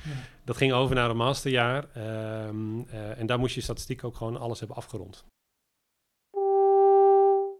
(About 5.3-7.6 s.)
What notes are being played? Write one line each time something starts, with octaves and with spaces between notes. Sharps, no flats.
G4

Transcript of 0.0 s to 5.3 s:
Ja. Dat ging over naar een masterjaar. ehm, eh, en daar moest je statistiek ook gewoon alles hebben afgerond.